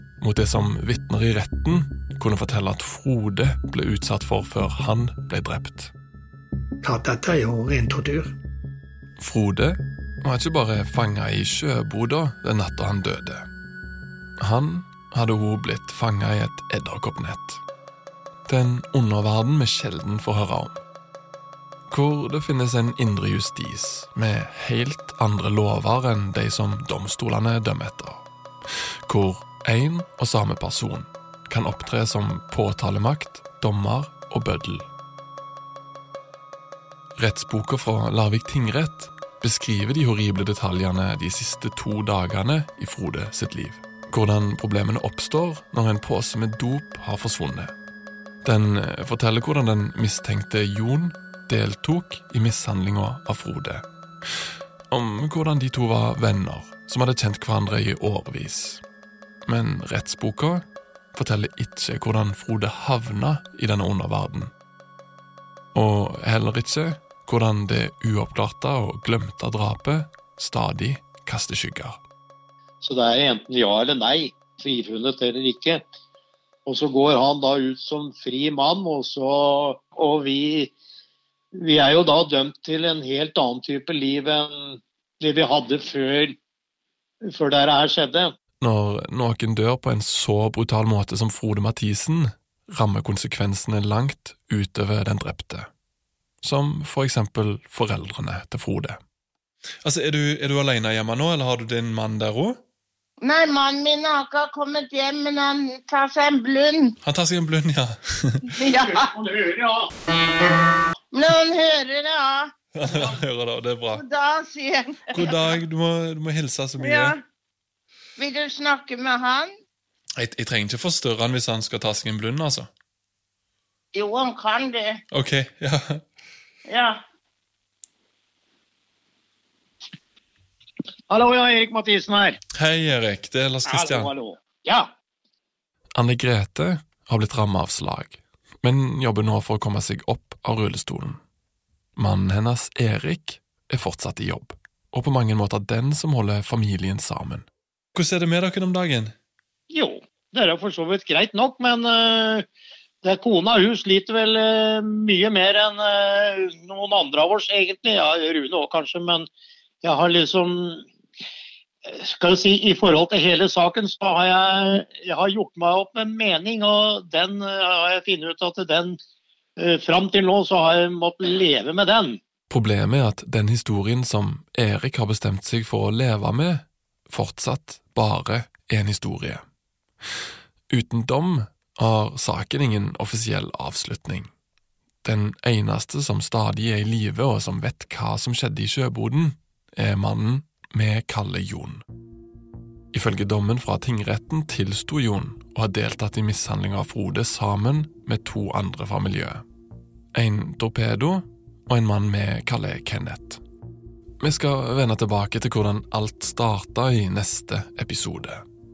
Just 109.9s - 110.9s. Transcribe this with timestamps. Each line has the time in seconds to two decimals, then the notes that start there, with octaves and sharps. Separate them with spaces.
110.08 E3
110.28 E3
110.40 F3
110.49 E3